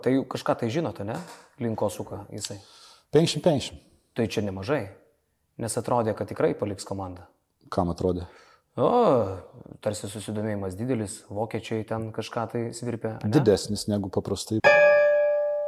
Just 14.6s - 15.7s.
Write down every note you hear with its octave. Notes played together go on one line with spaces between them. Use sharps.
D5 G#5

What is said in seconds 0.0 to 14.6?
tai kažką tai žinote, ne? Linko suka jisai. 50-50. Tai čia nemažai, nes atrodė, kad tikrai paliks komandą. Kam atrodė? O, tarsi susidomėjimas didelis, vokiečiai ten kažką tai svirpia. Ne? Didesnis negu paprastai